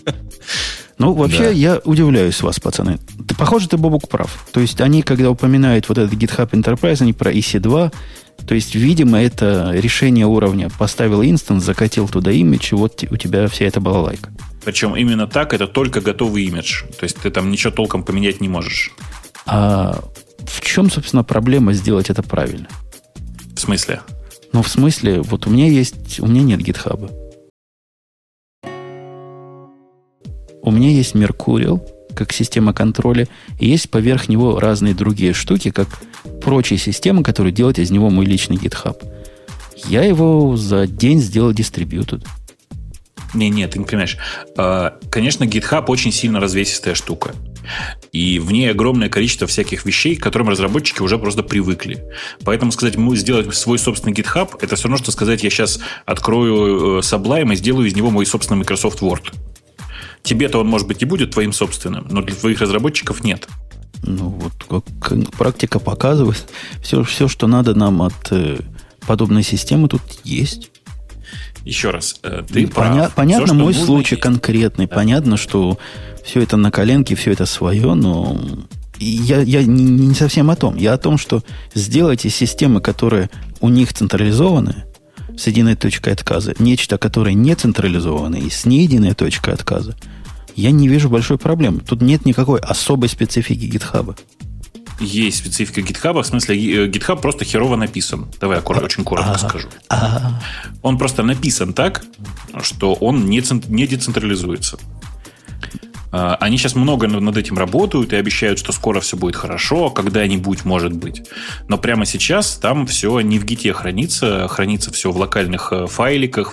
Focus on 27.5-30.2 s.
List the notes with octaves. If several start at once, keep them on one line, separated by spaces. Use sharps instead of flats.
C#3 F#4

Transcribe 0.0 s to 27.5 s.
Ну, вообще, да. я удивляюсь вас, пацаны. Ты, похоже, ты, Бобук, прав. То есть, они, когда упоминают вот этот GitHub Enterprise, они про EC2, то есть, видимо, это решение уровня. Поставил instance, закатил туда имидж, и вот у тебя вся эта балалайка. Причем именно так, это только готовый имидж. То есть, ты там ничего толком поменять не можешь. А в чем, собственно, проблема сделать это правильно? В смысле? Ну, в смысле, вот у меня есть, у меня нет гитхаба.